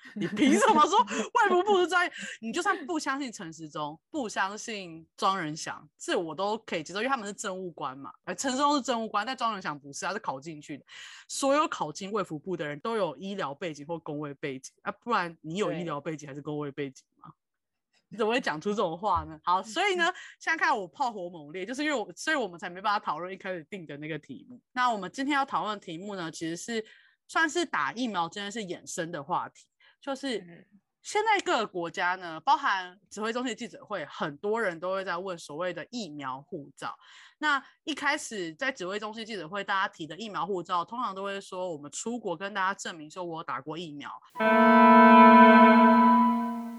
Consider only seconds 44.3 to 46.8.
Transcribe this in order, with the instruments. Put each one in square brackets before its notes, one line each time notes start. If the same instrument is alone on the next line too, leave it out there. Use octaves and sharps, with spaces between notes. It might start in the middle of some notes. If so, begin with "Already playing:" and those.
[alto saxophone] A3 [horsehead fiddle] A#3 B5